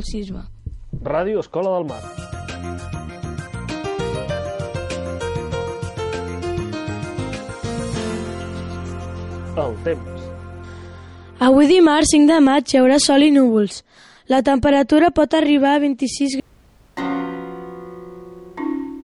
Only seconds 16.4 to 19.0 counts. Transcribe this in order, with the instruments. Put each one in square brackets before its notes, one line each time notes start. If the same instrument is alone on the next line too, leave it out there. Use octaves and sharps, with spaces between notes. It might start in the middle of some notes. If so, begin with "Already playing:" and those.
[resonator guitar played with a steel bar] F3 F#3 B3 [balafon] C#4
[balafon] C#4 D#4 F4